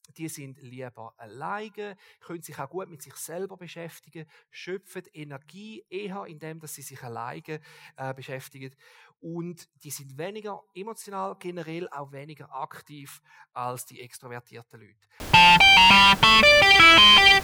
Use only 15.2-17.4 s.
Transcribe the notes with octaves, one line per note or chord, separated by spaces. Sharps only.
F3
G5
F#3
G3
A3
D5
G4
E4
G#3
G4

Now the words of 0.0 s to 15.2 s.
die sind lieber alleine, können sich auch gut mit sich selber beschäftigen, schöpfen Energie eher, indem dass sie sich alleine äh, beschäftigen und die sind weniger emotional, generell auch weniger aktiv als die extrovertierten Leute.